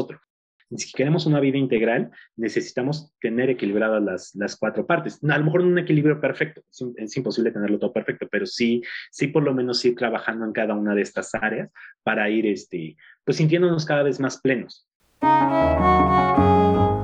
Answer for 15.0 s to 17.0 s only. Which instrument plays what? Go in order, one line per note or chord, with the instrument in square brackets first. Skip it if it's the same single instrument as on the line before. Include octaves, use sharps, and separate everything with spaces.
[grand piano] C#3 [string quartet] D#4
[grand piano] C#4
[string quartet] E4
[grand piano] D#2
[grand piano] F#3 [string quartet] F#4
[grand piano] C#3
[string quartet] F#4
[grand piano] C#4
[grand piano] F#2 [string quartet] G#4
[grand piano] G#3
G#1